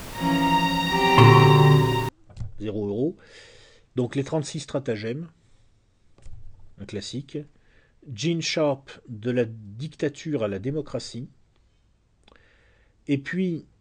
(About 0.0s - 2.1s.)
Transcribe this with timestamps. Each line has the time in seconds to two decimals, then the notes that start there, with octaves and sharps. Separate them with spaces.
0.17 E3 F3 C#4 A#5
0.87 F#3 C4 G4
1.18 A#2 D3 F#4 C6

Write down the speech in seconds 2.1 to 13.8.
0 euros. Donc les 36 stratagèmes. un classique. Gene Sharp, de la dictature à la démocratie. Et puis,